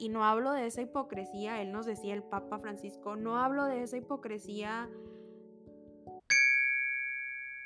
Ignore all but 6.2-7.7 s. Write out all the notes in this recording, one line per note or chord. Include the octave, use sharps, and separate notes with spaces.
G#6 C#7 D7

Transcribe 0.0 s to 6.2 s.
Y no hablo de esa hipocresía, él nos decía el Papa Francisco, no hablo de esa hipocresía